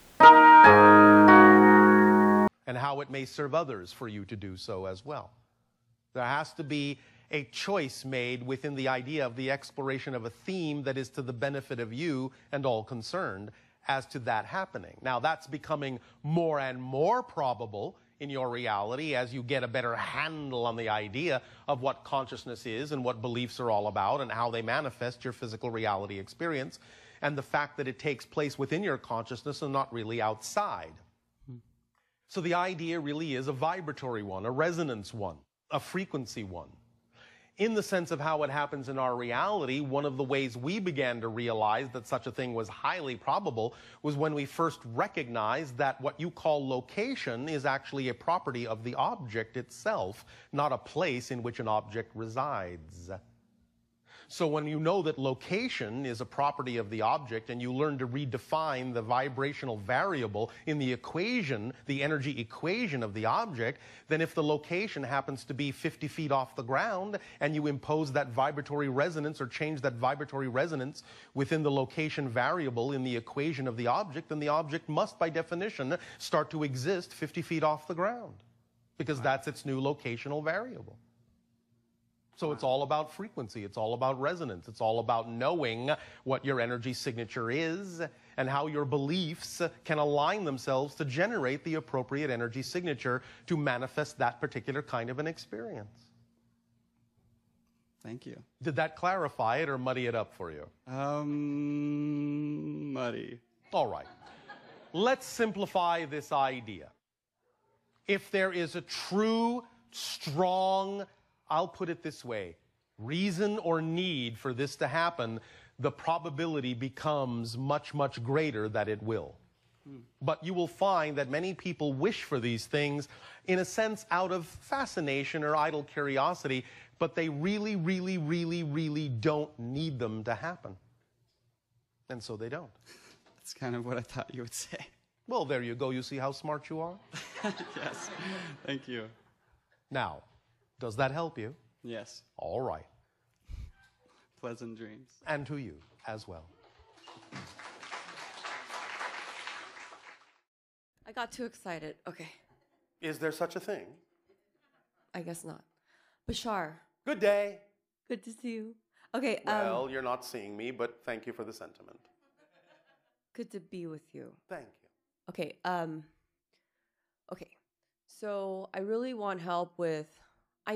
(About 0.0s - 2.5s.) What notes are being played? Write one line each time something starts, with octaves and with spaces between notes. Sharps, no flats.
D#4 A#4
G#2 G#5
F#4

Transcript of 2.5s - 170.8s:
and how it may serve others for you to do so as well. There has to be a choice made within the idea of the exploration of a theme that is to the benefit of you and all concerned as to that happening. Now, that's becoming more and more probable in your reality as you get a better handle on the idea of what consciousness is and what beliefs are all about and how they manifest your physical reality experience and the fact that it takes place within your consciousness and not really outside. So the idea really is a vibratory one, a resonance one, a frequency one. In the sense of how it happens in our reality, one of the ways we began to realize that such a thing was highly probable was when we first recognized that what you call location is actually a property of the object itself, not a place in which an object resides. So when you know that location is a property of the object and you learn to redefine the vibrational variable in the equation, the energy equation of the object, then if the location happens to be 50 feet off the ground and you impose that vibratory resonance or change that vibratory resonance within the location variable in the equation of the object, then the object must by definition start to exist 50 feet off the ground because that's its new locational variable. So it's all about frequency. It's all about resonance. It's all about knowing what your energy signature is and how your beliefs can align themselves to generate the appropriate energy signature to manifest that particular kind of an experience. Thank you. Did that clarify it or muddy it up for you? Um, muddy. All right. Let's simplify this idea. If there is a true, strong, I'll put it this way, reason or need for this to happen, the probability becomes much, much greater that it will. But you will find that many people wish for these things in a sense out of fascination or idle curiosity, but they really, really, really, really don't need them to happen. And so they don't. That's kind of what I thought you would say. Well, there you go. You see how smart you are? yes. Thank you. Now, does that help you? Yes. All right. Pleasant dreams. And to you as well. I got too excited. Okay, Is there such a thing? I guess not. Bashar, Good day. good to see you. Okay, um, Well, you're not seeing me, but thank you for the sentiment. good to be with you. Thank you. Okay, um, okay. So I really want help with. I